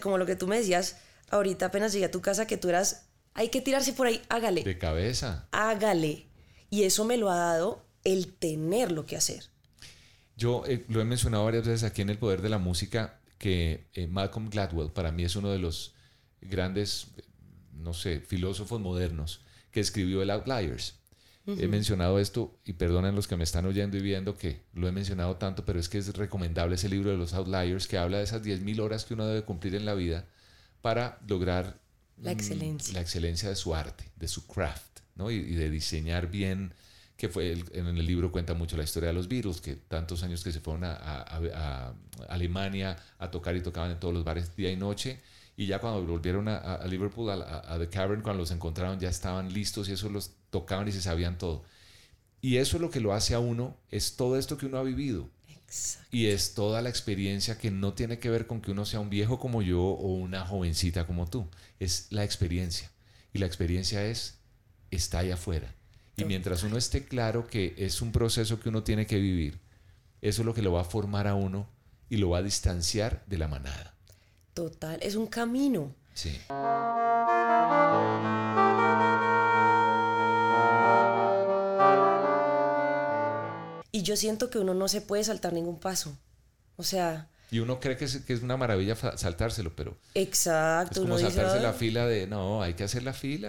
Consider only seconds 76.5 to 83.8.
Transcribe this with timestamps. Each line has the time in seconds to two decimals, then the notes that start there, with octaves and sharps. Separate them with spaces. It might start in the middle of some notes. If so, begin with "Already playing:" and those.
Already playing: C#3
76.62 A#3
76.95 A#3
77.26 A#3 F4
77.49 E4
77.59 E3
77.70 D4
77.91 A2
78.24 A3
78.56 A2 G4
78.78 A#4
78.88 A3
78.99 A#4
79.20 A2 A#4
79.53 A2
79.85 A2
80.17 A2
80.49 A#2
80.82 G3
81.14 G3
81.47 G3
81.79 C#3 G4
82.01 E4
82.11 C#3
82.22 D4
82.44 C#3
82.76 C#3
83.08 A2
83.41 E3